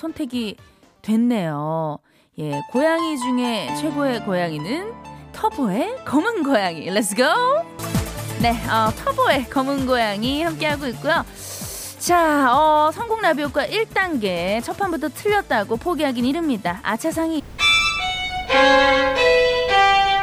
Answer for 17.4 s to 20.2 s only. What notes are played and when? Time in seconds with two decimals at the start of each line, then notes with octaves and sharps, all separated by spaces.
17.59 D6 E6
17.99 F#5
18.47 C#4 C5
19.15 B4 E5
19.68 G4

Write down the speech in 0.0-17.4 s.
선택이 됐네요. 예, 고양이 중에 최고의 고양이는 터보의 검은 고양이. Let's go! 네, 어, 터보의 검은 고양이 함께하고 있고요. 자, 어, 성공 라비오과 1단계 첫 판부터 틀렸다고 포기하긴 이릅니다. 아차상이